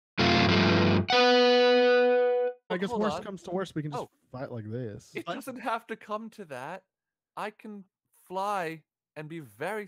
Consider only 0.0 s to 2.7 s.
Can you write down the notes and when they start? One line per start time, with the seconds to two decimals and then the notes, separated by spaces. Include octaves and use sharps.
0.19 F#2 C3 A3 F4
0.47 G2 F3 A3
1.10 B4 F#5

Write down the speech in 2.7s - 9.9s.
I guess hold worst on. comes to worst, we can just Oh. fight like this. It But- doesn't have to come to that. I can fly and be very